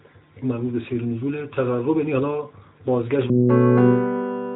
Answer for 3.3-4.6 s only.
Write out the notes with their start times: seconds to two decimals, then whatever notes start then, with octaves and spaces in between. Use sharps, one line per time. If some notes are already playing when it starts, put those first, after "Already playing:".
Already playing: B2
3.49 A3 C#4
3.77 G3 B3